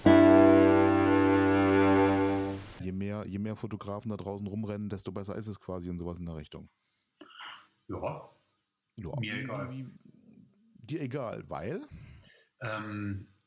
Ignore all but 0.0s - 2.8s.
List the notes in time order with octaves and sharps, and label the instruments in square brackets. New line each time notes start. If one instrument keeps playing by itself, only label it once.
[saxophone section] G2 [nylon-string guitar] E4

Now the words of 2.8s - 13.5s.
je, mehr, je mehr Fotografen da draußen rumrennen, desto besser ist es quasi und sowas in der Richtung. Ja. ja Mir egal. Dir egal, weil? Ähm,